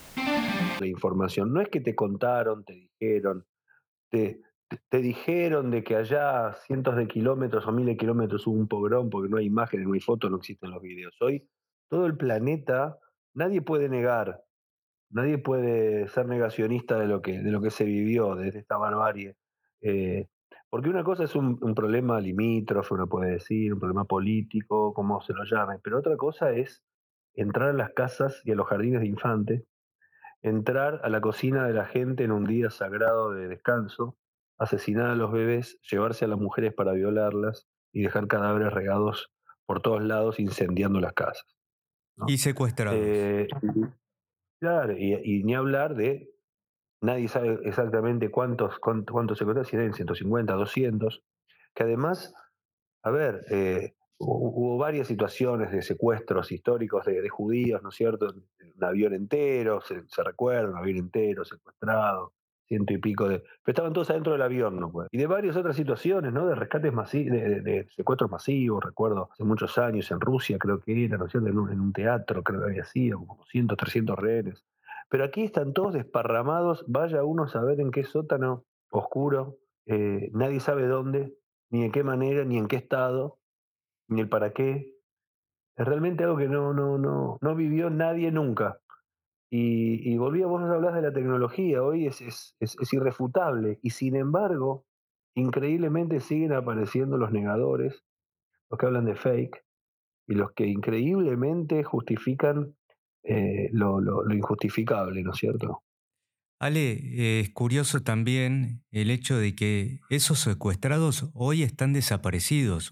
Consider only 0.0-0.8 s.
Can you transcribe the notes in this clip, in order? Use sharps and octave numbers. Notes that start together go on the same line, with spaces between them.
C4
D4
A#3
G3
F3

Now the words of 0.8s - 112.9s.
la información. No es que te contaron, te dijeron, te, te, dijeron de que allá cientos de kilómetros o miles de kilómetros hubo un pogrón porque no hay imágenes, no hay fotos, no existen los videos. Hoy todo el planeta, nadie puede negar nadie puede ser negacionista de lo que, de lo que se vivió, desde esta barbarie. Eh, porque una cosa es un, problema limítrofe, uno puede decir, un problema político, como se lo llame, pero otra cosa es entrar a las casas y a los jardines de infantes, entrar a la cocina de la gente en un día sagrado de descanso, asesinar a los bebés, llevarse a las mujeres para violarlas y dejar cadáveres regados por todos lados incendiando las casas. Y secuestrados. Eh, Claro, y, ni hablar de, nadie sabe exactamente cuántos, cuántos, cuántos si eran 150, 200, que además, a ver, eh, hubo varias situaciones de secuestros históricos de, judíos, ¿no es cierto? Un avión entero, se, recuerda, un avión entero secuestrado, ciento y pico de... Pero estaban todos adentro del avión, ¿no? Y de varias otras situaciones, ¿no? De rescates masivos, de, secuestros masivos, recuerdo, hace muchos años en Rusia creo que era, ¿no es cierto? En un, teatro creo que había sido, como 200, 300 rehenes. Pero aquí están todos desparramados, vaya uno a saber en qué sótano oscuro, eh, nadie sabe dónde, ni en qué manera, ni en qué estado, ni el para qué. Es realmente algo que no, no, no, no vivió nadie nunca. Y, y volví a vos hablar de la tecnología, hoy es, es, es, irrefutable. Y sin embargo, increíblemente siguen apareciendo los negadores, los que hablan de fake, y los que increíblemente justifican eh, lo, lo, lo, injustificable, ¿no es cierto? Ale, es curioso también el hecho de que esos secuestrados hoy están desaparecidos,